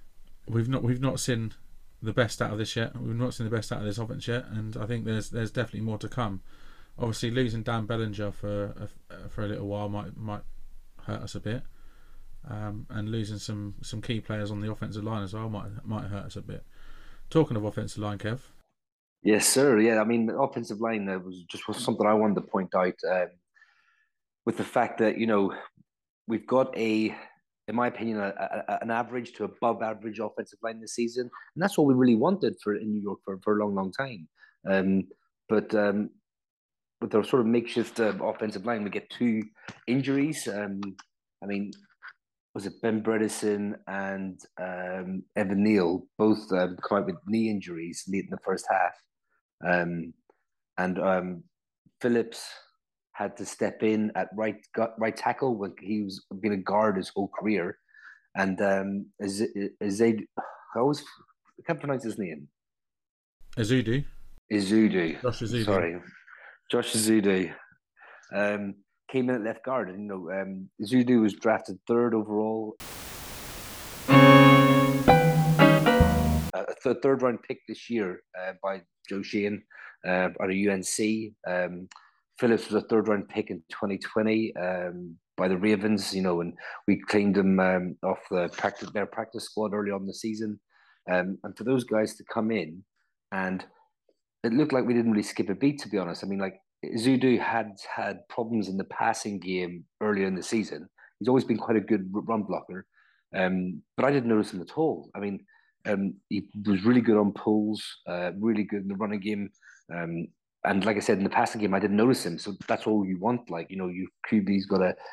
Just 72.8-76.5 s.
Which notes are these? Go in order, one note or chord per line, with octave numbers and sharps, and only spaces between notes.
C#3 C4 C#5
D#3 E3 B3 B4 G5
G3 C#4 D#4
A#3 B4
D#2 F#3 G#3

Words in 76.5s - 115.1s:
uh, th- third round pick this year uh, by Joe Schoen uh, out of UNC. Um, Phillips was a third round pick in 2020 um, by the Ravens, you know, and we claimed him um, off the practice their practice squad early on the season. Um, and for those guys to come in, and it looked like we didn't really skip a beat, to be honest. I mean, like Zudu had had problems in the passing game earlier in the season He's always been quite a good run blocker, um, but I didn't notice him at all. I mean, um, he was really good on pulls, uh, really good in the running game. And like I said in the passing game, I didn't notice him. So that's all you want. Like you know, you QB's got a